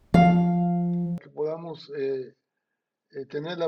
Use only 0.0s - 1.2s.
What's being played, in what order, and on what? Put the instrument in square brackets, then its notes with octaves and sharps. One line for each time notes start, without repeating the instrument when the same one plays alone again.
[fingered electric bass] F3 [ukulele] F5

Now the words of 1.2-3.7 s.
que podamos eh, tener la